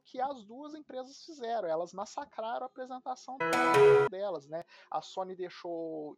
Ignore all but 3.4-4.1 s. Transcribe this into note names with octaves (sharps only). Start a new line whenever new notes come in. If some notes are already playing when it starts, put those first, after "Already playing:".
Already playing: E3 B4
B3
C#3